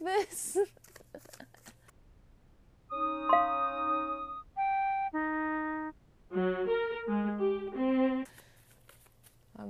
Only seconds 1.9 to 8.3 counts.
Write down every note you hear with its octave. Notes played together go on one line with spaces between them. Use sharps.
C#4 D#4 D#6
F5 C6
G5
D#4
F#3
A#4
G#3
G4
C4